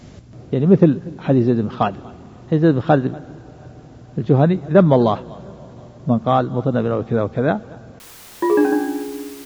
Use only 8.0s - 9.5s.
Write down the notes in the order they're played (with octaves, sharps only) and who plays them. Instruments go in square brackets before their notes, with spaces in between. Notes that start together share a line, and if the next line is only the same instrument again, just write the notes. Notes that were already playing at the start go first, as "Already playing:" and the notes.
[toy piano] F4
G#4
D4
C#4
D4